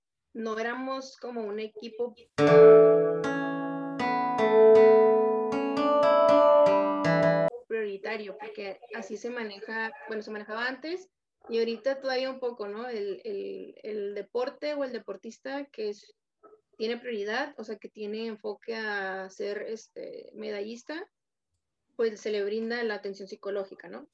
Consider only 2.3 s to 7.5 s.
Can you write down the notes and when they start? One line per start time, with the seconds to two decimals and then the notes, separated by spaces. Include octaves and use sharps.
2.38 D3
2.47 E3
3.24 C#4
3.99 B3
4.38 A3
4.75 B3
5.52 C#4
5.77 D4
6.03 E4
6.29 D4
6.66 G3
7.04 E3
7.22 E3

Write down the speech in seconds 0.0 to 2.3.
no éramos como un equipo